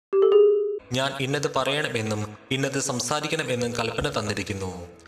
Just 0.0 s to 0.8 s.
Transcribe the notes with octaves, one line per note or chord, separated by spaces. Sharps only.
G4
A4
G#4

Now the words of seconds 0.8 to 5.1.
ഞാൻ ഇന്നത് പറയണമെന്നും ഇന്നത് സംസാരിക്കണമെന്നും കൽപ്പന തന്നിരിക്കുന്നു.